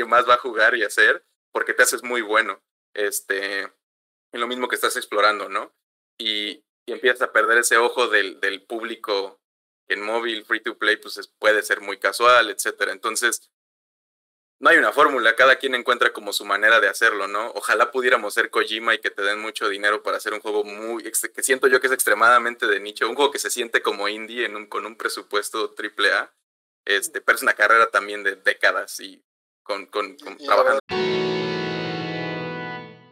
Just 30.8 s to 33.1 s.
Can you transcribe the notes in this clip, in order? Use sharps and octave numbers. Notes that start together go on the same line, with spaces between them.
G#2 B2 E3 A3 B3 F#4 A#4 C#5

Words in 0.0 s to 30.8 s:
más va a jugar y hacer porque te haces muy bueno. Este, es lo mismo que estás explorando, ¿no? Y, y empiezas a perder ese ojo del, del público en móvil, free to play, pues puede ser muy casual, etcétera. Entonces, no hay una fórmula, cada quien encuentra como su manera de hacerlo, ¿no? Ojalá pudiéramos ser Kojima y que te den mucho dinero para hacer un juego muy, que siento yo que es extremadamente de nicho, un juego que se siente como indie en un, con un presupuesto triple A, este, pero es una carrera también de décadas y con, con, trabajando